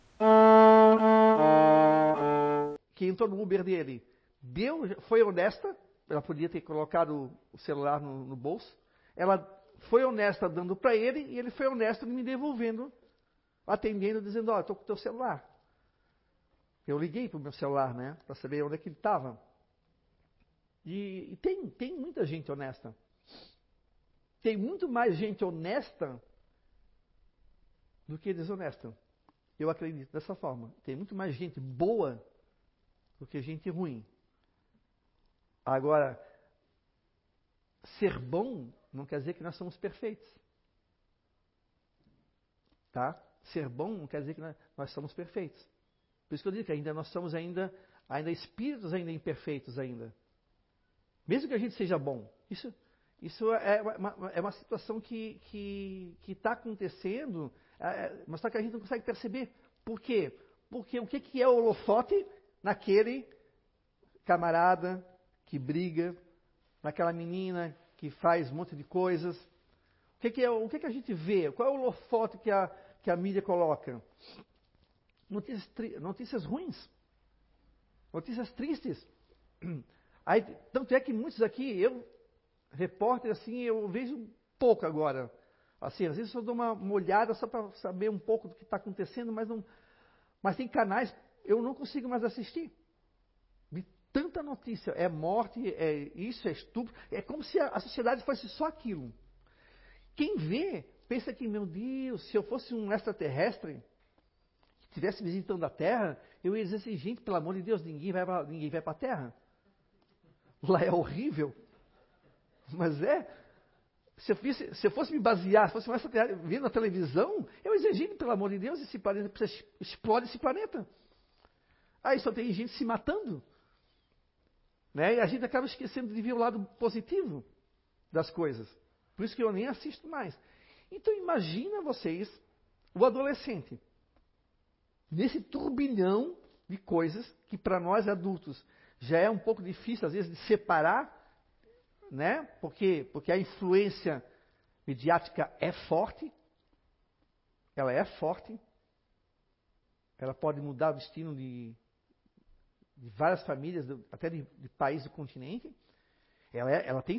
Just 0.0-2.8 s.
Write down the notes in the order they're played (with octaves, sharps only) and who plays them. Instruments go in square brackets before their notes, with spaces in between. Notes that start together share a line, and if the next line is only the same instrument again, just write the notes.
[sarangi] A3
A3
D#3
D3